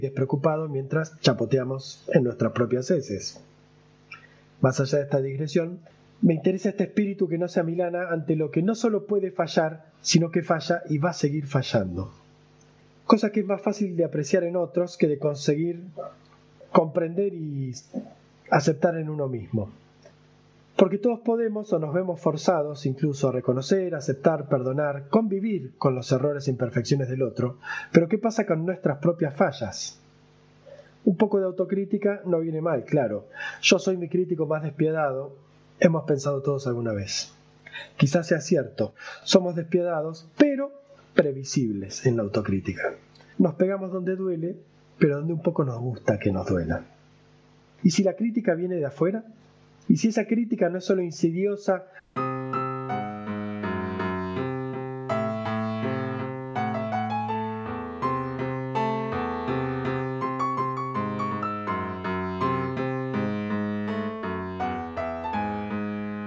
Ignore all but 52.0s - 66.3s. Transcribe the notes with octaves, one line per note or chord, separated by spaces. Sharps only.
C3 D#6
C3 E6
G#2 F#5
G#2
F#2
F#2
C3
C3
A2 E5
A2
C3
C3
A2 F#5
E5
A2 F#5
G#5
A3 A5
E2
C3 C6
C3
A3 A5
E2
C3
C3
C3 C6
C#6
C3 C6
C#6
G#2 C6
C#6
G#2
E6
F#2 C6
F#2
C3 C6
C3
G#2
G#2
A3
F#2
E2 F#5
E2 E5
A5
G#2 G#5
G#2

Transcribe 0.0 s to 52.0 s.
despreocupado mientras chapoteamos en nuestras propias heces. Más allá de esta digresión, me interesa este espíritu que no se amilana ante lo que no solo puede fallar, sino que falla y va a seguir fallando. Cosa que es más fácil de apreciar en otros que de conseguir comprender y aceptar en uno mismo. Porque todos podemos o nos vemos forzados incluso a reconocer, aceptar, perdonar, convivir con los errores e imperfecciones del otro, pero ¿qué pasa con nuestras propias fallas? Un poco de autocrítica no viene mal, claro. Yo soy mi crítico más despiadado, hemos pensado todos alguna vez. Quizás sea cierto, somos despiadados, pero previsibles en la autocrítica. Nos pegamos donde duele, pero donde un poco nos gusta que nos duela. ¿Y si la crítica viene de afuera? ¿Y si esa crítica no es solo insidiosa,